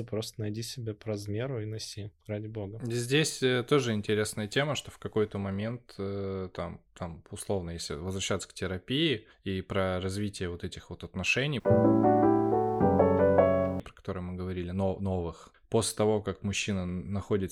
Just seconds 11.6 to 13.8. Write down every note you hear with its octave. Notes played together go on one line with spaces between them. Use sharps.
A2 G3 B4 D5
C#4 E4
D4 F#4
E4 G4
F#4 A4
F#2 C#3 G3 G4 B4
A4 C#5
B4 D5
C#5 E5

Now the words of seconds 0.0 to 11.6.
просто найди себе по размеру и носи, ради бога. Здесь э, тоже интересная тема, что в какой-то момент э, там там, условно, если возвращаться к терапии и про развитие вот этих вот отношений,